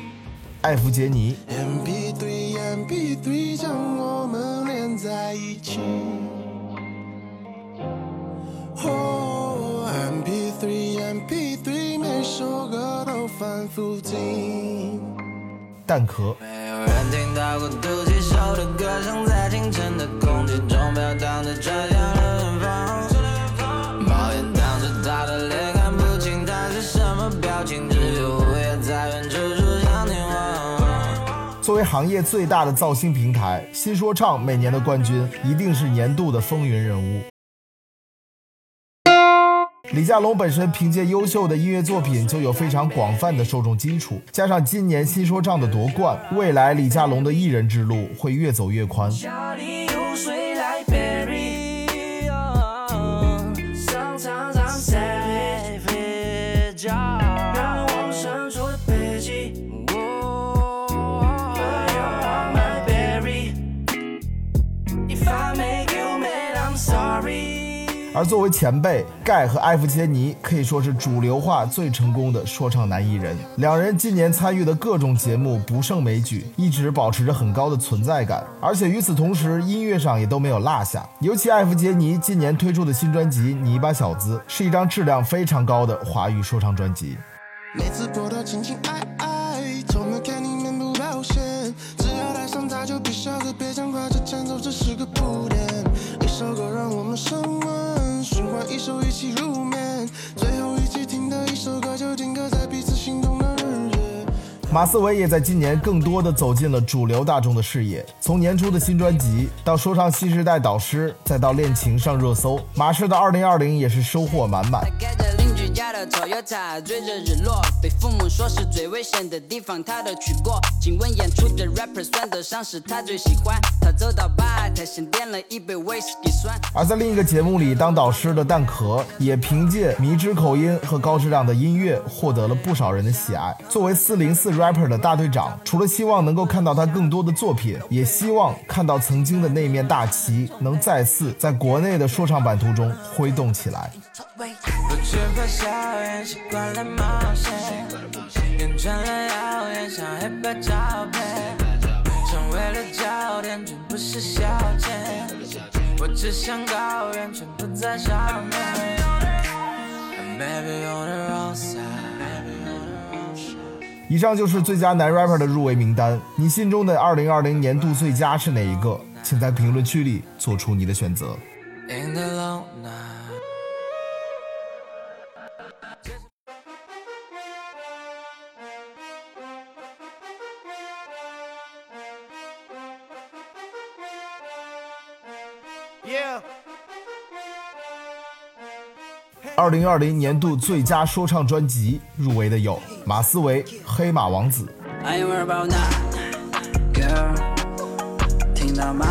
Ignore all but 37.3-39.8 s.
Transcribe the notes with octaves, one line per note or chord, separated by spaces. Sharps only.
F4